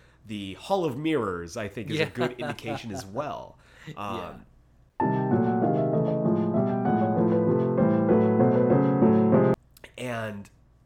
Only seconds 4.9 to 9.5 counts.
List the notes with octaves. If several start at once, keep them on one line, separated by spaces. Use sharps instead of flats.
C3 D#3 G3 A5
G5
A#2 F#3 A3 F#5
F#5
C3 D#3 G#3 F5
E5
C#3 E3 A3 D#5
D#5
A2 F3 G#3
B2 G3 E5
G5
A2 F3 G#3 F#5
C#5
A2 F3 A3 B4
B4
C3 F3 A3
A2 E3 G3 C5
A2 F#3 A3 B4
B2 F#3 A3 C5
B4
C#3 F#3 A3 C5
A2 F#3 A3
C3 F3 G#3 C5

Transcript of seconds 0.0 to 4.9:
the Hall of Mirrors, I think, is Yeah. a good indication as well. Um,